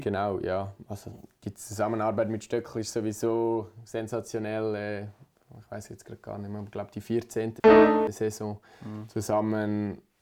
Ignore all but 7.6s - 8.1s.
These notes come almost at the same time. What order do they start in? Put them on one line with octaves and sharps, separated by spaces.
A3 D4 D#4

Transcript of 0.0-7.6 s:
Genau, ja. Also die Zusammenarbeit mit Stöckli ist sowieso sensationell. Äh, ich weiß jetzt gerade gar nicht mehr, ich glaube die 14.